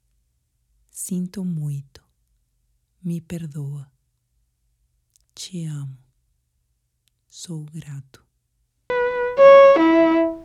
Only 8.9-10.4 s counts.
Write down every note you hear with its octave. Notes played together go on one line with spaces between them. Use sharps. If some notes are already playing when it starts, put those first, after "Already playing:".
Already playing: B4
C#5
E4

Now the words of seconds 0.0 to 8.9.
Sinto muito. Me perdoa. Te amo. Sou grato.